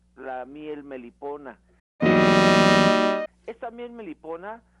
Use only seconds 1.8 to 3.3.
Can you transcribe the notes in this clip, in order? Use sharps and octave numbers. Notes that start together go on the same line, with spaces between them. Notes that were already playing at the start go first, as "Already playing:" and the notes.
E2 F#3 G3 A#3 D#4 F#4 D#5